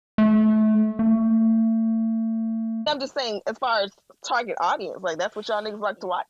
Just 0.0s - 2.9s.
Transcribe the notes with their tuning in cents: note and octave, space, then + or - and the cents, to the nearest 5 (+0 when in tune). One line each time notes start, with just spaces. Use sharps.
A3 -25
A3 +35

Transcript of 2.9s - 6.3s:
I'm just saying, as far as target audience, like that's what y'all niggas like to watch,